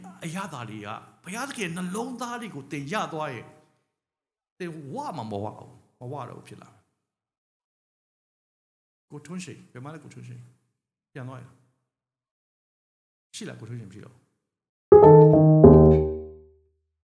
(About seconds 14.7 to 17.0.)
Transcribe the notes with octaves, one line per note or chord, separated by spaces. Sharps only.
G#4
D#3 A4
D#3
D#2 G#4